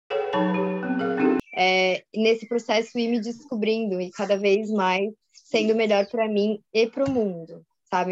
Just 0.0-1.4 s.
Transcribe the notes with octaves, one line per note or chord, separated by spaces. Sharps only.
G#4 A4 B4 C#5 F#5 G5
F#3 D#4 B4 C#5 A5 B5
G4
B3 C4
G#4 A#4 F5
C4 D4 D#4 F4 G4 A4